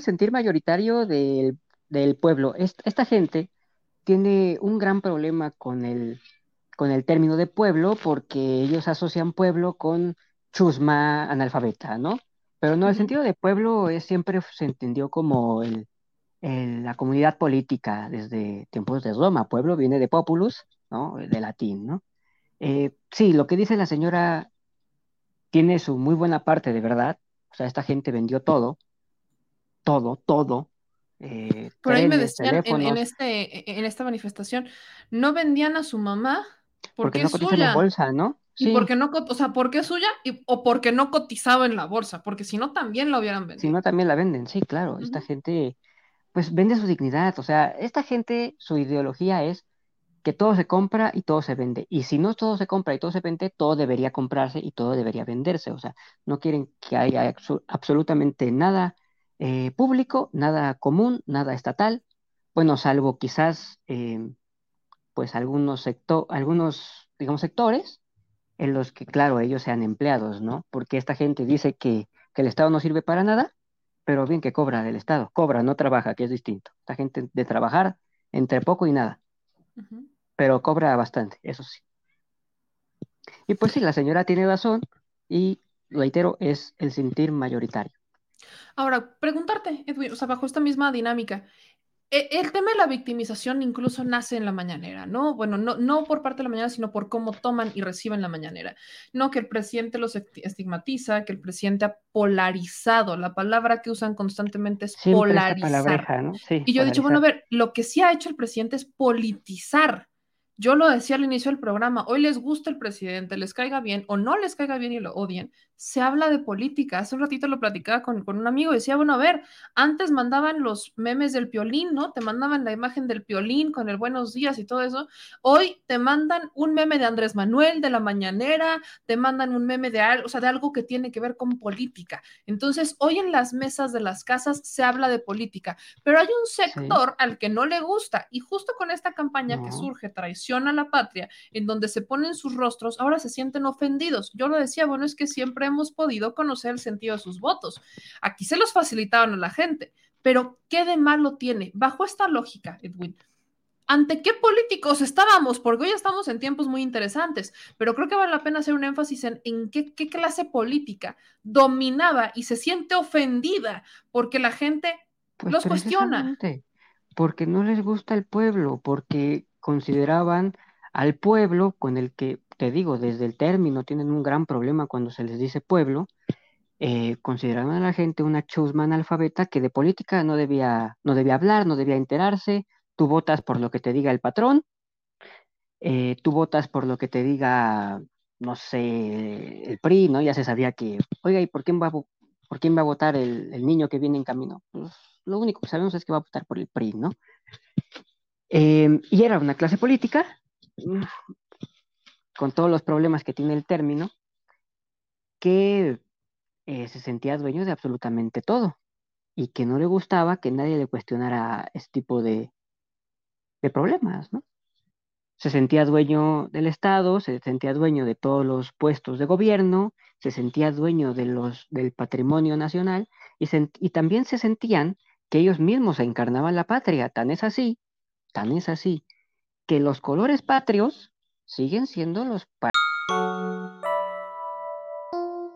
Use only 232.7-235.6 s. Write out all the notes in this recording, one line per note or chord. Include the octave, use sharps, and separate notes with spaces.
D#6 F6 C#7
F#3 A4 F#5 C#6
D5 E5 B5
F4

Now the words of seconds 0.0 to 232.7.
sentir mayoritario del, pueblo. Esta, gente tiene un gran problema con el, con el término de pueblo porque ellos asocian pueblo con chusma analfabeta, ¿no? Pero no, el sentido de pueblo es, siempre se entendió como el, la comunidad política desde tiempos de Roma. Pueblo viene de populus, ¿no? De latín, ¿no? Eh, sí, lo que dice la señora tiene su muy buena parte de verdad. O sea, esta gente vendió todo, todo, todo. Eh, Por ahí me decían en, este, en esta manifestación, no vendían a su mamá porque, no es suya. en bolsa, ¿no? ¿Y por qué no, o sea, por qué es suya o porque no cotizaba en la bolsa? Porque si no, también la hubieran vendido. Si no, también la venden, sí, claro. Esta gente, pues vende su dignidad. O sea, esta gente, su ideología es que todo se compra y todo se vende. Y si no todo se compra y todo se vende, todo debería comprarse y todo debería venderse. O sea, no quieren que haya absolutamente nada eh, público, nada común, nada estatal. Bueno, salvo quizás, eh, pues algunos sectores, algunos, digamos, sectores en los que, claro, ellos sean empleados, ¿no? Porque esta gente dice que, el Estado no sirve para nada, pero bien que cobra del Estado, cobra, no trabaja, que es distinto. Esta gente de trabajar entre poco y nada, pero cobra bastante, eso sí. Y pues sí, la señora tiene razón y, reitero, es el sentir mayoritario. Ahora, preguntarte, Edwin, o sea, bajo esta misma dinámica, el tema de la victimización incluso nace en la mañanera, ¿no? Bueno, no, no por parte de la mañana, sino por cómo toman y reciben la mañanera. No que el presidente los estigmatiza, que el presidente ha polarizado. La palabra que usan constantemente es polarizar. ¿no? y yo he dicho, bueno, a ver, lo que sí ha hecho el presidente es politizar yo lo decía al inicio del programa, hoy les gusta el presidente, les caiga bien o no les caiga bien y lo odien, se habla de política. Hace un ratito lo platicaba con, con un amigo y decía, bueno, a ver, antes mandaban los memes del piolín, ¿no? Te mandaban la imagen del piolín con el buenos días y todo eso. Hoy te mandan un meme de Andrés Manuel, de la mañanera, te mandan un meme de algo, o sea, de algo que tiene que ver con política. Entonces, hoy en las mesas de las casas se habla de política, pero hay un sector al que no le gusta y justo con esta campaña que surge, traición a la patria, en donde se ponen sus rostros, ahora se sienten ofendidos. Yo lo decía, bueno, es que siempre hemos podido conocer el sentido de sus votos. Aquí se los facilitaban a la gente, pero ¿qué de malo tiene? Bajo esta lógica, Edwin, ¿ante qué políticos estábamos? Porque hoy estamos en tiempos muy interesantes, pero creo que vale la pena hacer un énfasis en, en qué, qué clase política dominaba y se siente ofendida porque la gente Pues los cuestiona. Porque no les gusta el pueblo, porque consideraban al pueblo con el que, te digo, desde el término tienen un gran problema cuando se les dice pueblo, eh, consideraban a la gente una chusma analfabeta que de política no debía, no debía hablar, no debía enterarse, tú votas por lo que te diga el patrón, eh, tú votas por lo que te diga, no sé, el PRI, ¿no? Ya se sabía que, oiga, ¿y por quién va a, por quién va a votar el, el niño que viene en camino? Pues, lo único que sabemos es que va a votar por el PRI, ¿no? Eh, y era una clase política, con todos los problemas que tiene el término, que eh, se sentía dueño de absolutamente todo y que no le gustaba que nadie le cuestionara este tipo de, de problemas, ¿no? Se sentía dueño del Estado, se sentía dueño de todos los puestos de gobierno, se sentía dueño de los, del patrimonio nacional y, y también se sentían que ellos mismos encarnaban la patria. Tan es así, tan es así, que los colores patrios siguen siendo los,